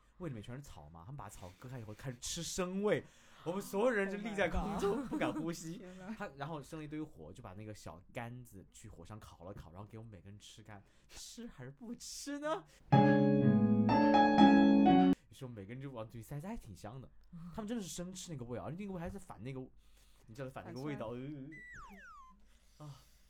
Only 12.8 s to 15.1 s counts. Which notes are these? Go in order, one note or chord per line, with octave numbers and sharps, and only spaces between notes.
C#3 G#3 D4 G#4 C#5 G#5
A2 G#3 B3
A3 D4 A4 C#5 A5
G#5
G#3 C#4 E4 A4 C#5 G#5
F#3 C#4 F#4 F#5